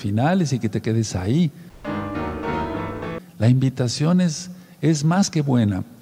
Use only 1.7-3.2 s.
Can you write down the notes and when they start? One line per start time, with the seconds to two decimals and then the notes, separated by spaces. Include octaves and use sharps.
1.84 G2 D#3 G#3 D5
2.15 D#2 D#3 F#3 A3
2.43 D#2 D#3 F#3 A3 A#4
2.53 D#4
2.58 E4
2.72 G2 E3 A3
3.02 E3 A3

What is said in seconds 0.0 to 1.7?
finales y que te quedes ahí.